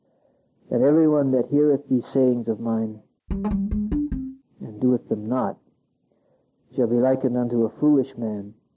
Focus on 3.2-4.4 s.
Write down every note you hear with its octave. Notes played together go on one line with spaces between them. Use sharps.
G3
G#3
G3
G#3
D4
C4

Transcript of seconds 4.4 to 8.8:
and doeth them not, shall be likened unto a foolish man,